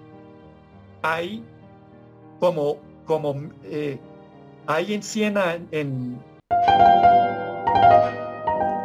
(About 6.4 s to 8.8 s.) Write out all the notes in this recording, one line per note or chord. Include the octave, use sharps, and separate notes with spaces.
F5
G5
F5
G5
F5
A#5
G5
F5
D#5
A#5
G5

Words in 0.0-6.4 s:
hay como como eh, hay en 100, en